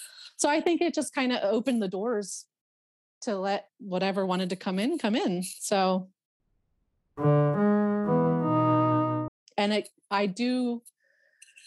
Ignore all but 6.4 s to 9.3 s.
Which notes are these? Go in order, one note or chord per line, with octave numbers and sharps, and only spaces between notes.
D3
G#3
E3 B3
B2 D#4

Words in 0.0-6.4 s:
So I think it just kind of opened the doors to let whatever wanted to come in come in. So,